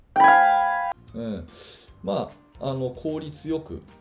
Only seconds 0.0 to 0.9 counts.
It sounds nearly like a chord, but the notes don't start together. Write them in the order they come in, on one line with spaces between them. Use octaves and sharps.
G5 B5 G#5 F5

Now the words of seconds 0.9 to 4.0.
うん、まああの効率よく、